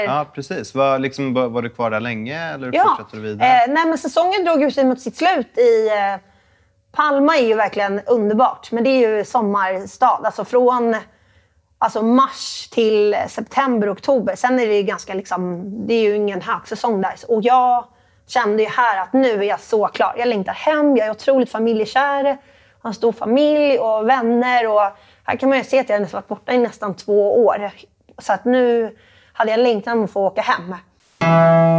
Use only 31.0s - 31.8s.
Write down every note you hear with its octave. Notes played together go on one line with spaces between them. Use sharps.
E3